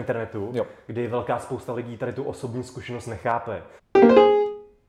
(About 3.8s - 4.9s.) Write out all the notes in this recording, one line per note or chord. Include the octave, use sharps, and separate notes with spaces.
G4
A#3
C5
G#4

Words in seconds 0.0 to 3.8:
internetu, jo. kdy velká spousta lidí tady tu osobní zkušenost nechápe.